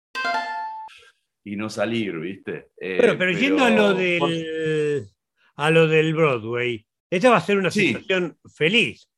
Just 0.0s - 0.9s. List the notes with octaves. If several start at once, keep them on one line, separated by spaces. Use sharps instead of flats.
C5
F5
A5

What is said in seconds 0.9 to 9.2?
y no salir, ¿viste? Eh, pero, pero, yendo a lo del a lo del Broadway, esta va a ser una situación feliz.